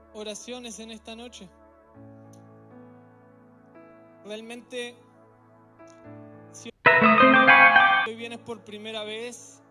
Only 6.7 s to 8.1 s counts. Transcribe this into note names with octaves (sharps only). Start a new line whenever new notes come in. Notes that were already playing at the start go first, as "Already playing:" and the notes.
B4 E5 A#5
A3 E5 D#6
C4 C5 D#6
G5 D6
F5 G5 G#5 B5 C#6
G5 D6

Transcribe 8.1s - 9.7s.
hoy vienes por primera vez